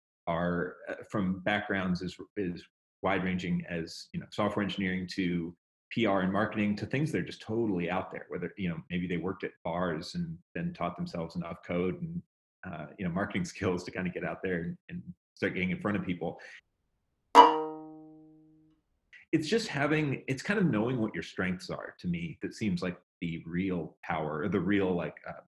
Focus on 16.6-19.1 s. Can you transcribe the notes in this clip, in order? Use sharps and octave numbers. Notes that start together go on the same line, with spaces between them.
D#3 A#4 B5